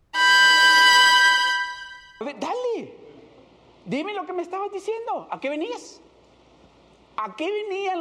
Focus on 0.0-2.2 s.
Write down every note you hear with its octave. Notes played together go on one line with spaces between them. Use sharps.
B5 G6